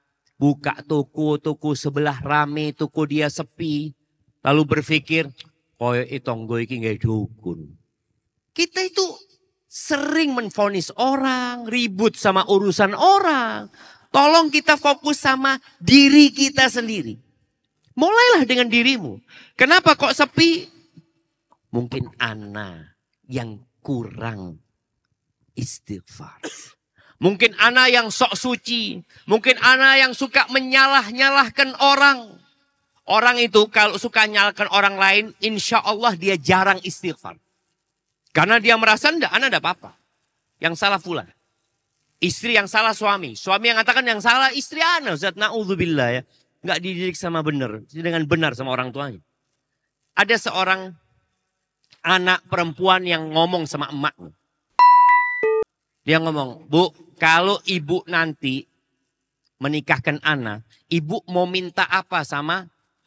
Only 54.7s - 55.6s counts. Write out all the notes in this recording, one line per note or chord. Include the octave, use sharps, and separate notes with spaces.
B5
B6
A4